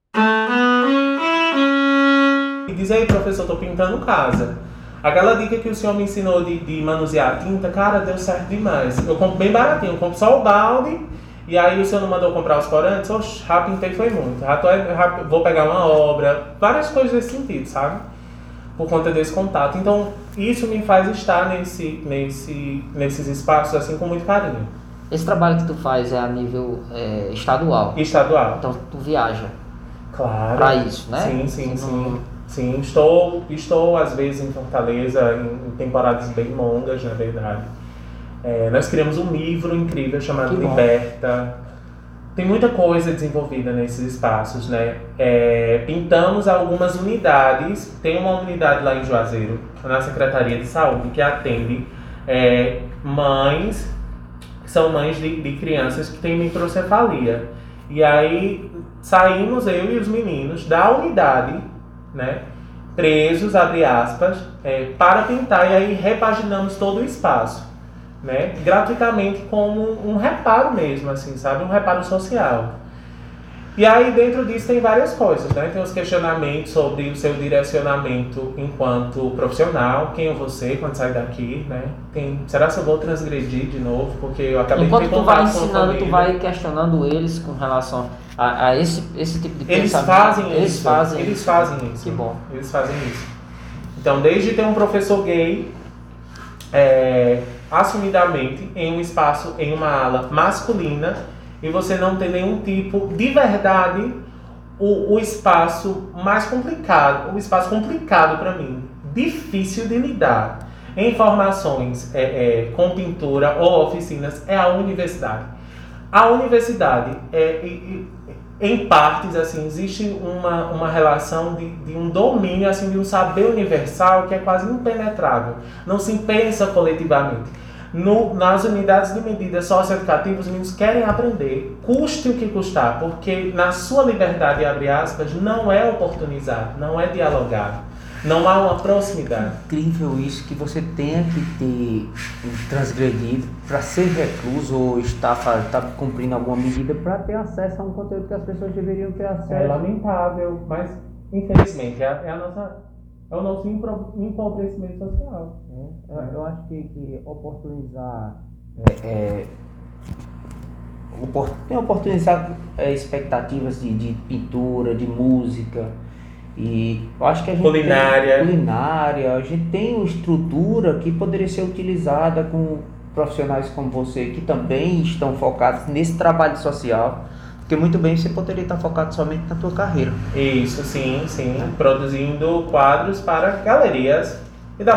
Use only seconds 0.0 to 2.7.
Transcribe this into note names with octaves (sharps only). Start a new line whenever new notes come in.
A3
B3
C#4
E4
C#4